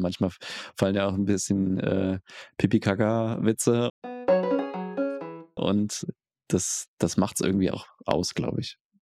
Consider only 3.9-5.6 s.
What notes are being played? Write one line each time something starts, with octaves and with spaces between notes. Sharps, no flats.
B3
F#3 C#5
B4
C#4
G#4
F#3
C#4
E3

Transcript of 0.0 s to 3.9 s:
manchmal fallen ja auch ein bisschen äh, Pipi-Kaka-Witze